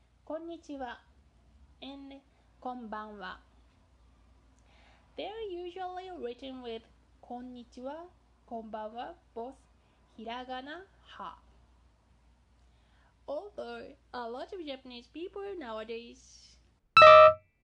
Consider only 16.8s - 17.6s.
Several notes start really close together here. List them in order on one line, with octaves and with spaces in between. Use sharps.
E6 D#5 D6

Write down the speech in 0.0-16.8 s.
こんにちは and こんばんは They are usually written with こんにちは、こんばんは both hiragana ha. Although a lot of Japanese people nowadays